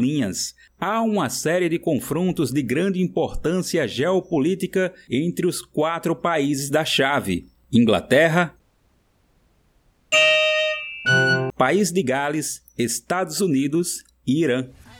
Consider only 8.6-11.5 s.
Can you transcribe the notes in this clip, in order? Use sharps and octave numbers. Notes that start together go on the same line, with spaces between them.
D#5 D7 E7 F7
C3 F3 F#6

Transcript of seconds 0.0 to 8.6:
linhas. Há uma série de confrontos de grande importância geopolítica entre os quatro países da chave: Inglaterra,